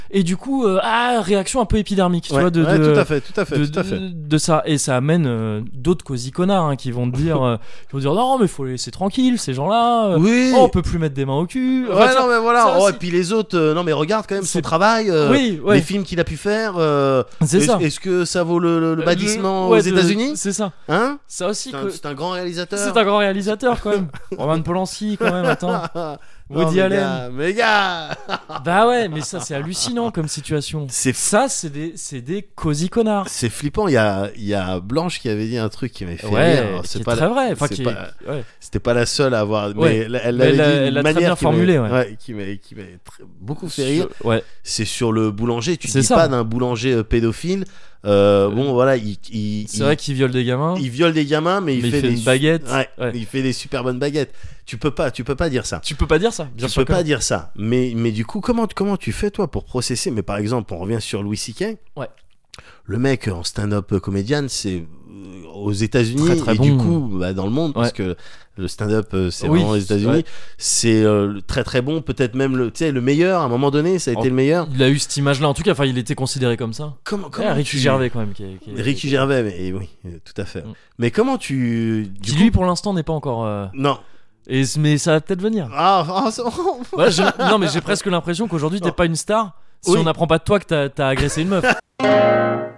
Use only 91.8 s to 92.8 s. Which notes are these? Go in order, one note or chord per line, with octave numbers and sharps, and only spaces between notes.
A#2 C#3 G#3 C4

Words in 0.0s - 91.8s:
Et du coup, euh, ah, réaction un peu épidermique, tu vois, de- tout à fait, tout à fait, de, tout à fait. de- de ça et ça amène euh, d'autres cosy connards hein, qui vont te dire euh, qui vont dire non mais faut les laisser tranquille ces gens-là euh, Oui. oh, on peut plus mettre des mains au cul Enfin, ouais, non, mais voilà. ça Oh, et puis les autres, non, mais regarde quand même son travail, oui ouais les films qu'il a pu faire. c'est est-ce, ça est-ce que ça vaut le, le- ouais, aux États-Unis? c'est ça Hein? Ça aussi c'est un, que- c'est un grand réalisateur. c'est un grand réalisateur quand même Roman Polanski quand même attends Woody mais Allen mais gars bah ouais mais ça c'est hallucinant comme situation C'est ça c'est des c'est des cosy connards C'est flippant. Il y a, il y a Blanche qui avait dit un truc qui m'avait fait ouais rire. C'est pas très la- vrai enfin est- pas- ouais. C'était pas la seule à avoir. Mais Ouais. elle, l'avait dit elle a très manière bien qui formulé, ouais. qui m'avait, qui très- beaucoup fait rire. Sur- ouais C'est sur le boulanger. Tu dis ça. pas d'un boulanger euh, pédophile. Euh, bon, voilà, il, il, c'est il- vrai qu'il viole des gamins il viole des gamins, mais il, mais il fait, fait des une baguette Ouais, Ouais. il fait des super bonnes baguettes. Tu peux pas, tu peux pas dire ça. tu peux pas dire ça bien tu sûr peux pas dire ça. Mais, mais du coup, comment, comment tu fais toi pour processer? Mais par exemple, on revient sur Louis C.K. Ouais. Le mec en stand-up comédien, c'est euh, aux États-Unis et du bon. coup bah, dans le monde, parce que le stand-up euh, c'est Oui, vraiment les États-Unis. ouais. C'est euh, très très bon, peut-être même le, le meilleur. À un moment donné, ça a été le meilleur. il a eu cette image là en tout cas enfin il était considéré comme ça Comment, Ouais, comment Ricky tu- Gervais quand même qui, est- qui est- Ricky Gervais, mais et oui, tout à fait. Mm. Mais comment tu, du qui coup, lui pour l'instant n'est pas encore euh, non. et mais ça va peut-être venir Ah, ah, ça- non mais j'ai presque l'impression qu'aujourd'hui t'es pas une star si Oui. on n'apprend pas de toi que t'as t'as agressé une meuf